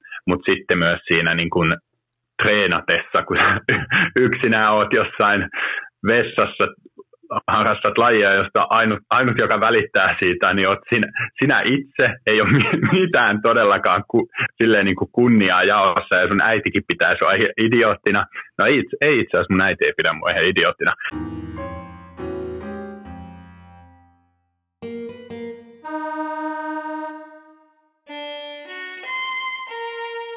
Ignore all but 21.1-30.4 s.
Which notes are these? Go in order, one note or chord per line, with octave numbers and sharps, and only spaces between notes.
E2 G#2 D#3
F2 C#5 C6
E2 A2 F#3 B3 C#4
G#3 C#4 G4
F2
A#3
B4
A#3
D#4
D4
F#4
C6
A#4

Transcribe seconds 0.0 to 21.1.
mutta sitten myös siinä niin kuin treenatessa, kun yksinään oot jossain vessassa harrastat lajia, josta ainut, ainut, joka välittää siitä, niin oot sinä, sinä itse, ei ole mitään todellakaan ku, silleen niin kuin kunniaa jaossa, ja sun äitikin pitää sua idioottina. No ei, ei itse asiassa mun äiti ei pidä mua ihan idioottina.